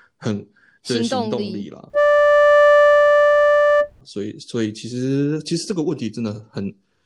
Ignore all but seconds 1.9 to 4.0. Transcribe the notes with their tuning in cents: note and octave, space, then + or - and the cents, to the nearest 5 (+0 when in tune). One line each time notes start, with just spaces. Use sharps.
D5 +0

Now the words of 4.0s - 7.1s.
所以，所以其实其实这个问题真的很